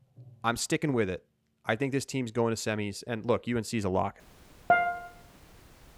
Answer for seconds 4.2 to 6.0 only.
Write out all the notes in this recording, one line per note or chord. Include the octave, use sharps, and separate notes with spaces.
F5